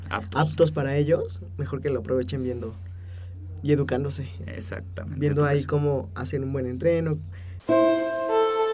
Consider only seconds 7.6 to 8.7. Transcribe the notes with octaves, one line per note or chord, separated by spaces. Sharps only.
E4 C5
A4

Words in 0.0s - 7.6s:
Aptos. aptos para ellos. Mejor que lo aprovechen viendo y educándose. exactamente Viendo ahí cómo hacer un buen entreno.